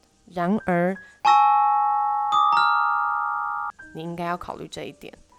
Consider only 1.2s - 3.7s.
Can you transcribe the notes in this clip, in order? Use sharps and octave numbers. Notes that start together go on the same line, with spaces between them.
G#5 A5 C#6 E6 A#6
D6 D#6
A#5 F6